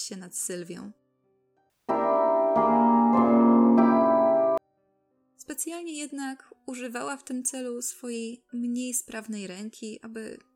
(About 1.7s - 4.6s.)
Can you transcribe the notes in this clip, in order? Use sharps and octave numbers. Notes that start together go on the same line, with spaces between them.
D4 E4 G4 A#4
A#3 G#4 A#4
A#2 C#3 D4 C5
E4 G4 B5